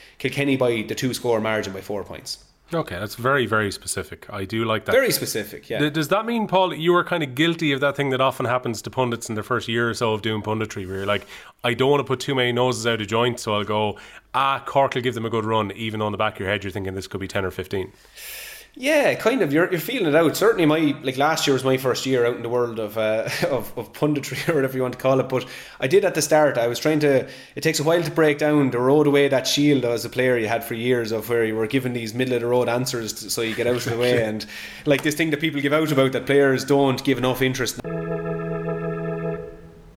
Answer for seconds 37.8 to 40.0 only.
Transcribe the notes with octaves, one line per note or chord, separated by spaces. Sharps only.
E3 G#4 A4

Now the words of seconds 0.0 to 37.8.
Kilkenny by the two score margin by four points. Okay, that's very, very specific. I do like that. Very specific, yeah. Does that mean, Paul, you were kind of guilty of that thing that often happens to pundits in their first year or so of doing punditry, where you're like, I don't want to put too many noses out of joint, so I'll go, ah, Cork will give them a good run, even on the back of your head you're thinking this could be 10 or 15. Yeah, kind of. You're, you're feeling it out. Certainly, my like last year was my first year out in the world of, uh, of of punditry or whatever you want to call it. But I did at the start. I was trying to. It takes a while to break down the road away that shield as a player you had for years of where you were given these middle of the road answers to, so you get out of the way and like this thing that people give out about that players don't give enough interest in